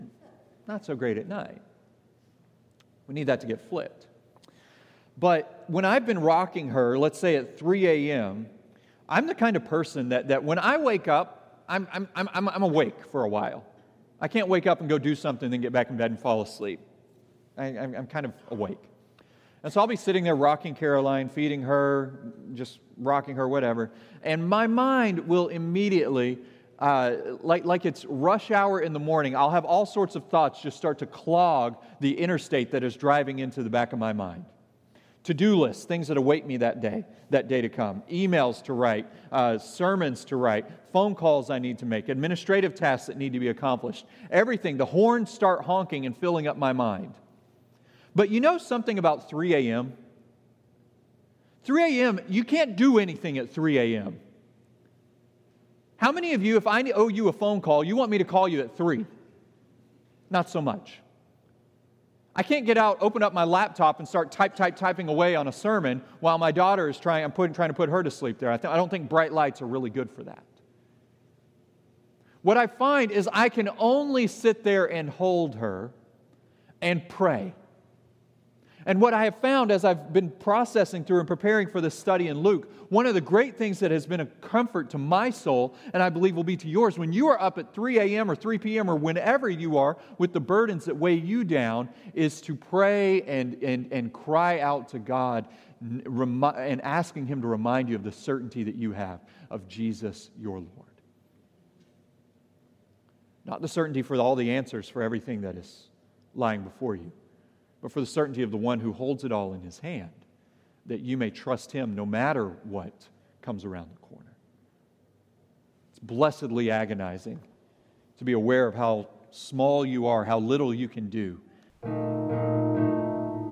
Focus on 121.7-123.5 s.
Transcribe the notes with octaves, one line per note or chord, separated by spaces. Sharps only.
A#2 A3 D#4
A#2 A3 D#4
A2 A3 D#4